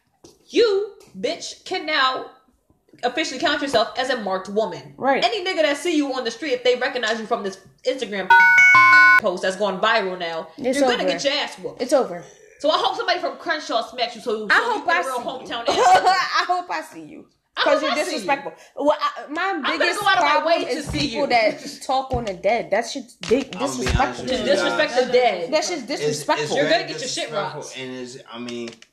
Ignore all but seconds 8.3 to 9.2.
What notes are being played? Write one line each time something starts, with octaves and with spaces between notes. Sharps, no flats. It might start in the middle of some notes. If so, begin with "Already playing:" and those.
Already playing: A#5 F#6
C#7
C#7
C6
F#6